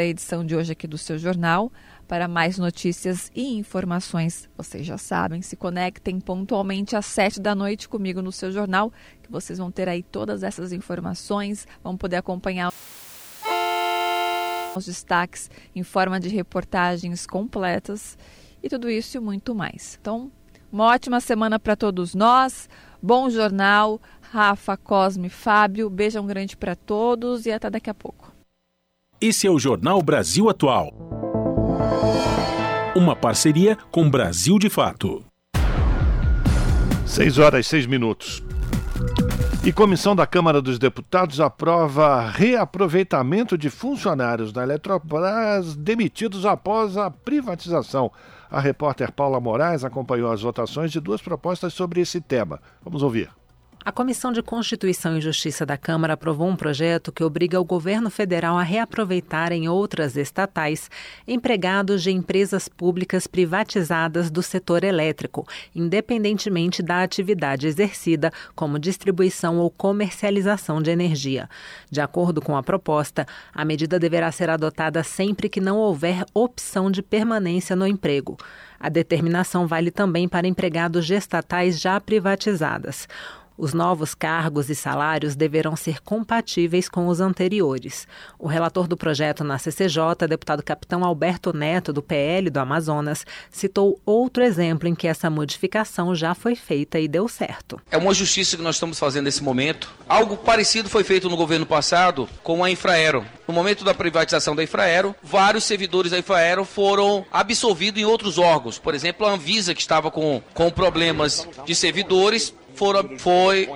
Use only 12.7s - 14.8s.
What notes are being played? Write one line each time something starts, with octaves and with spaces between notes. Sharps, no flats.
F4 A4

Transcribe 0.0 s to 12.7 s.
edição de hoje aqui do seu jornal. Para mais notícias e informações, vocês já sabem, se conectem pontualmente às sete da noite comigo no seu jornal, que vocês vão ter aí todas essas informações, vão poder acompanhar